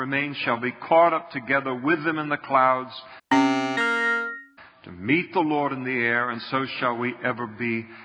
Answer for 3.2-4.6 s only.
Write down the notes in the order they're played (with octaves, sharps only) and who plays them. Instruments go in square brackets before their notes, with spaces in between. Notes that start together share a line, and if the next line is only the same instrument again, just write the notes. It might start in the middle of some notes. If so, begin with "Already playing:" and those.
[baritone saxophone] C3 [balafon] C#4
[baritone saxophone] A#3 [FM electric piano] F6 A#6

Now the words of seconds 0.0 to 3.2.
remain shall be caught up together with them in the clouds